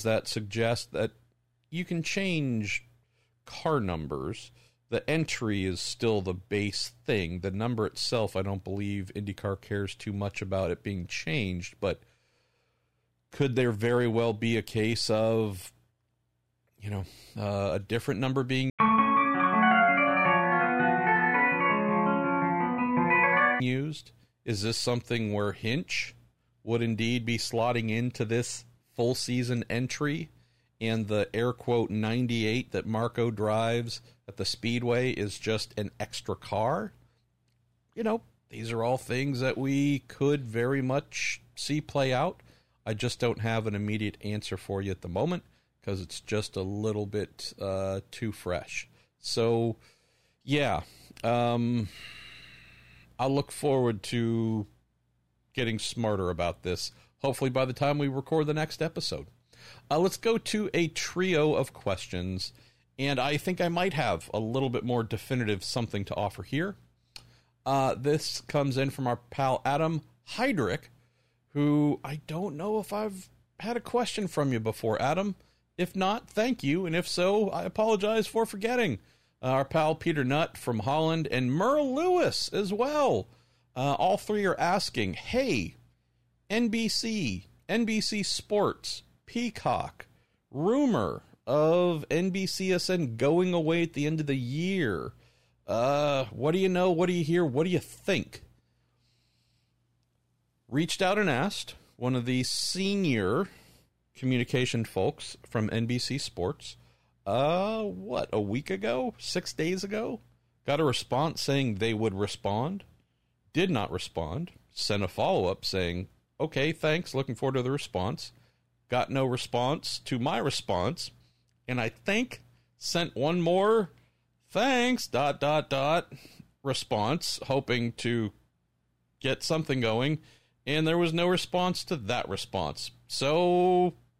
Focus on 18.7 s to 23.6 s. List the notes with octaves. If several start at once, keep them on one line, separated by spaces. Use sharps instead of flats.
A3 C#6
C#4 C#6
C#4 D6
F#3
D6
C#6
A3
F#5
F#3 F5
C#4
D5
F#3
D5
F3 C#5
B3
F4
B3
F3 F#4
F3
A4
B3
C#4 B4
F3
C#5
G#3
F3
C#4
F3
F3
B3
B3
F3
F3 B4
C#5
B3 D5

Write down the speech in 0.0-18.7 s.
that suggest that you can change car numbers? The entry is still the base thing. The number itself, I don't believe IndyCar cares too much about it being changed, but could there very well be a case of, you know, uh, a different number being